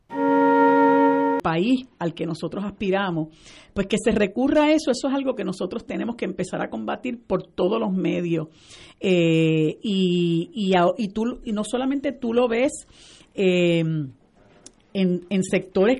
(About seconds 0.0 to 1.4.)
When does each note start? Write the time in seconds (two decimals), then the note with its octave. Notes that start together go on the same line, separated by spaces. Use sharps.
0.15 C#4 A#4